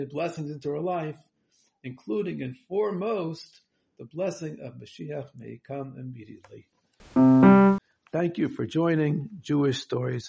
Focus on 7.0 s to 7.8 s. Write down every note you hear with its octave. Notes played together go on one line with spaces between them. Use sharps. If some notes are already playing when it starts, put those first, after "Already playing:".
C3
G3